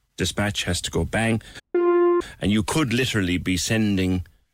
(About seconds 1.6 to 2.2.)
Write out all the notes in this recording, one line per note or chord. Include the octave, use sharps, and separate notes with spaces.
F4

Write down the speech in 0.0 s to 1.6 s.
dispatch has to go bang.